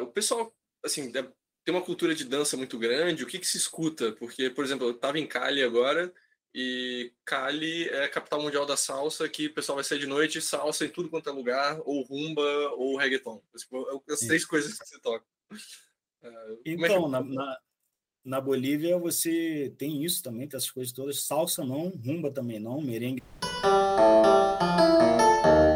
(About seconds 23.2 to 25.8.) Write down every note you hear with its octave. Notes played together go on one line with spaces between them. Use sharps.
B4
G3
A2
G3
F3
E4
A#2
A4
D#2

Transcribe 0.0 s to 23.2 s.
o pessoal, assim, é, tem uma cultura de dança muito grande. O que, que se escuta? Porque, por exemplo, eu estava em Cali agora e Cali é a capital mundial da salsa, que o pessoal vai sair de noite, salsa em tudo quanto é lugar, ou rumba, ou reggaeton. Tipo, as três coisas que tocam. É, então, é que... na, na, na, Bolívia você tem isso também, tem essas coisas todas. Salsa não, rumba também não, merengue